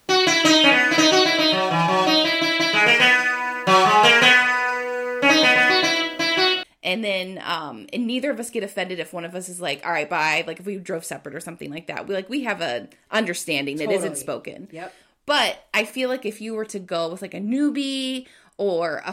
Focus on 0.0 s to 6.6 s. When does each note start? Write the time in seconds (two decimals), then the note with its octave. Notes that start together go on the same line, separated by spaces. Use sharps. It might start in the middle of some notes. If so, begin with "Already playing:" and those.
0.09 F#4
0.27 E4
0.45 D#4
0.64 C#4
0.71 B3
0.91 E4
0.98 D#4
1.12 F#4
1.25 E4
1.38 D#4
1.52 F#3
1.71 E3
1.88 F#3
2.06 D#4
2.24 E4
2.41 E4
2.60 E4
2.73 G#3
2.86 A#3
3.00 B3
3.67 F#3
3.86 G#3
4.03 A#3
4.22 B3
5.22 C#4
5.29 D#4
5.43 B3
5.56 B3
5.69 F#4
5.83 E4
6.19 E4
6.37 F#4